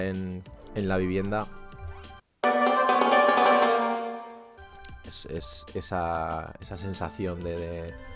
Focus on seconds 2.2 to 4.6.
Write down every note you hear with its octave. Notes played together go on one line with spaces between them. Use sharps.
B3 D5
D5
C4
C5
B3
C#5
C#4
C4 D5
C#4
B3
C#5
C4 D5
A#3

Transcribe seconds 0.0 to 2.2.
en, la vivienda